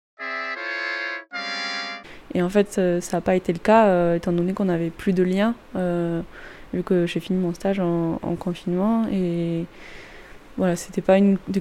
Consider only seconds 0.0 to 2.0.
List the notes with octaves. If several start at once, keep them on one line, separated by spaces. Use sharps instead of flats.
C4 G#4 D5 E5
E4 F4 A4 C5 C#5
G3 G#3 C4 C#4 D5 F5